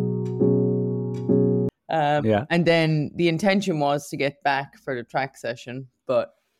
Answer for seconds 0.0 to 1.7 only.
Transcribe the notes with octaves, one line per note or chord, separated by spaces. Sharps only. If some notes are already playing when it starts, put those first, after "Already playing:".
Already playing: B2 F#3 G#4
B2 F#3 C#4 G#4
B2 F#3 C#4 G#4